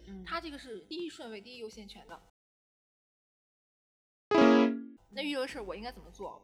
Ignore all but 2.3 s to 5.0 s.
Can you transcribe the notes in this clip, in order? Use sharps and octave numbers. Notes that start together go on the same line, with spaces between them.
A#3 C#4 E4 G#4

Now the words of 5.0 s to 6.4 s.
那遇到的事儿我应该怎么做？